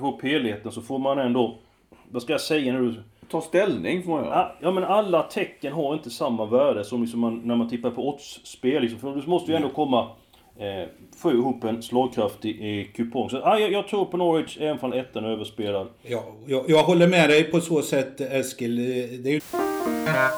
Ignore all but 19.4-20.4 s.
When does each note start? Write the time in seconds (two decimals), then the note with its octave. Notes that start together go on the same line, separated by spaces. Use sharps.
19.53 F4
19.59 D#4 G4
19.80 F4
19.86 A#3 D#4
20.06 D#3
20.13 C3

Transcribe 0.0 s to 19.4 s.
få upp helheten så får man ändå... Vad ska jag säga nu? Ta ställning får man göra. Ja, ja men alla tecken har inte samma värde som liksom man, när man tippar på oddsspel. Liksom. För du måste ju ändå komma... Eh, få ihop en slagkraftig eh, kupong. Så ja, jag, jag tror på Norwich även om ettan är överspelad. Ja, jag, jag håller med dig på så sätt Eskil. Det är ju